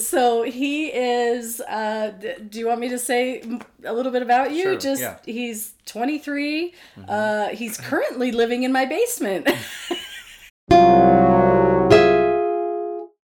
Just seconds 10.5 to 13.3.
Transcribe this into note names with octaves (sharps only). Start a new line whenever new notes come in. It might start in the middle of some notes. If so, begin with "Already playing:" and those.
C2 F#3 F4
F4 G#4 E5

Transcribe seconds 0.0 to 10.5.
so he is. Uh, do you want me to say a little bit about you? Sure, Just yeah. Mm-hmm. he's 23. Uh, he's currently living in my basement.